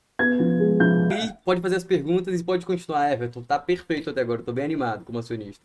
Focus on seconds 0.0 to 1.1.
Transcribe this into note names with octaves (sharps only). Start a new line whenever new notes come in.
B3 G#6
F3
G#3
F3 G6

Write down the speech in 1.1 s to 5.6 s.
aí, pode fazer as perguntas e pode continuar, Everton. Tá perfeito até agora, tô bem animado como acionista.